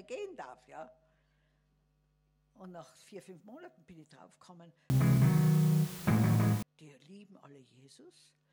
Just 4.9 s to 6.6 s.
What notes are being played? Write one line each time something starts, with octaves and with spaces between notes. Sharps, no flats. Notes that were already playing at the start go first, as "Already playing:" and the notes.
Already playing: C#2 C3
E3 G#3
D#3 F#3
A1 A2 E3 G#3
D#3 F#3
E3 G#3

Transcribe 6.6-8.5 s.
die lieben alle Jesus,